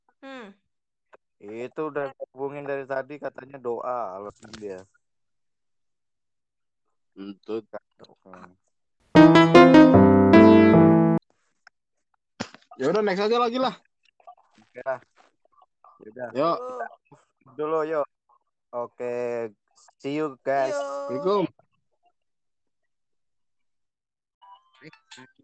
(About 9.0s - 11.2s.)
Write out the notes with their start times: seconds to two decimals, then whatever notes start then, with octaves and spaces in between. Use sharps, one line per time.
9.15 E3 D#4
9.35 E4
9.54 C4 F4
9.74 D#4
9.94 G2
10.33 A3 E4
10.73 E3